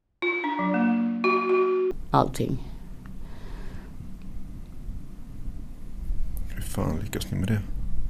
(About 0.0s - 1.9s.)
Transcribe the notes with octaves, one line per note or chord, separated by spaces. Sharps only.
F4
D4
F#3
A#3
F#4
F#4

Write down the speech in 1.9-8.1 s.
allting. Hur fan lyckas ni med det?